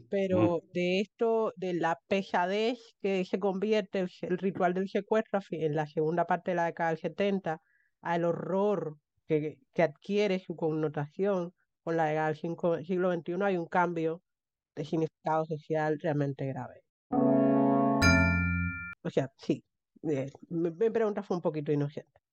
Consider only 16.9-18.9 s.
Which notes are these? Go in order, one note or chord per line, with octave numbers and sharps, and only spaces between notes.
C#3 A3 B3
F2 F6 A6 D7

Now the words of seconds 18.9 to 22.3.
O sea, sí, eh, mi, pregunta fue un poquito inocente.